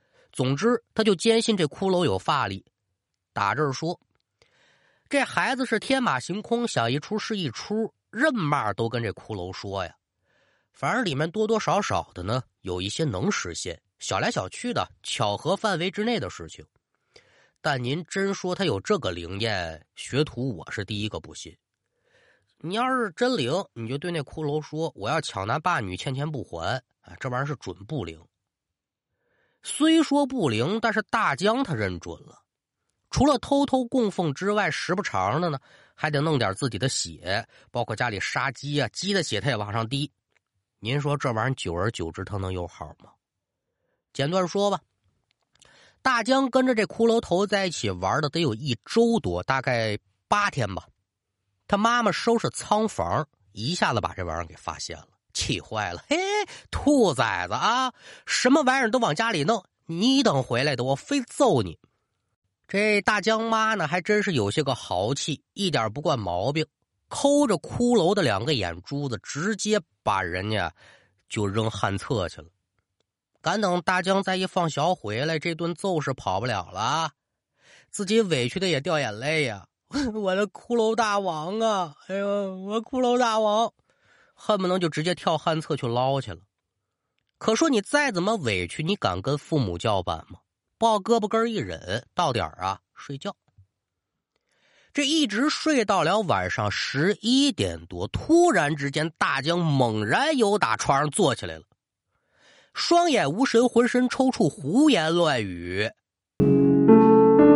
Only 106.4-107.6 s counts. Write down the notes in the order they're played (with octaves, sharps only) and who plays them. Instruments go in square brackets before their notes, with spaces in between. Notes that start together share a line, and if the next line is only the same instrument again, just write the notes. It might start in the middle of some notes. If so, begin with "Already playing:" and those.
Already playing: [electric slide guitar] C#3 F#3 C#4 E4 [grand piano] G#3
[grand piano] A3
D4